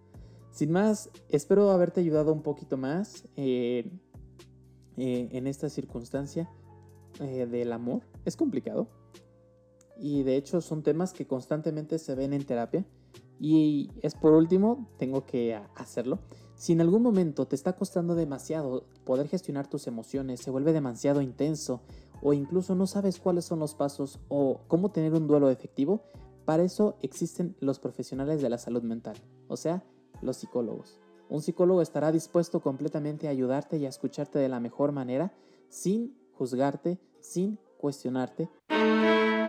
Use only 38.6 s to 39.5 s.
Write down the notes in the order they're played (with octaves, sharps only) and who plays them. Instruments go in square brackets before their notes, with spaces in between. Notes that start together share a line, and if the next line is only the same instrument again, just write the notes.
[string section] A3 [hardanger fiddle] D#4
[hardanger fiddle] E4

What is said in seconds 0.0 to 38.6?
Sin más, espero haberte ayudado un poquito más eh, eh, en esta circunstancia eh, del amor. Es complicado. Y de hecho son temas que constantemente se ven en terapia. Y es por último, tengo que hacerlo. Si en algún momento te está costando demasiado poder gestionar tus emociones, se vuelve demasiado intenso o incluso no sabes cuáles son los pasos o cómo tener un duelo efectivo, para eso existen los profesionales de la salud mental, o sea, los psicólogos. Un psicólogo estará dispuesto completamente a ayudarte y a escucharte de la mejor manera, sin juzgarte, sin cuestionarte,